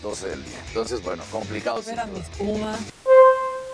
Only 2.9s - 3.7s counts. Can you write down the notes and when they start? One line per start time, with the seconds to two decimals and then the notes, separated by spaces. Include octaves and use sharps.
3.08 C5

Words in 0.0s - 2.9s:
12 del día. Entonces, bueno, complicado. Por ver a mis Pumas.